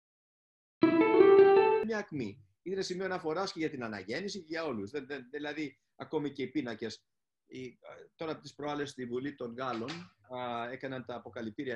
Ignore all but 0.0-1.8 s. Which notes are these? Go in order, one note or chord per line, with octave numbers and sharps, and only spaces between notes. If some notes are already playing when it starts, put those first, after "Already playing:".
E4
A4
F#4
G4
G4
A4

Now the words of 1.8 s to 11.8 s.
μια ακμή. Ήταν σημείο αναφοράς και για την αναγέννηση και για όλους. Δηλαδή, ακόμη και οι πίνακες. Τώρα από τις προάλλες στη Βουλή των Γάλλων έκαναν τα αποκαλυπτήρια